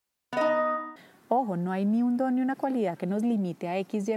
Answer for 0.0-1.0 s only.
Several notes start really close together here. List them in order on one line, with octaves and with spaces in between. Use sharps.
B3 D#5 D#4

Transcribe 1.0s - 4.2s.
Ojo, no hay ni un don ni una cualidad que nos limite a X, Y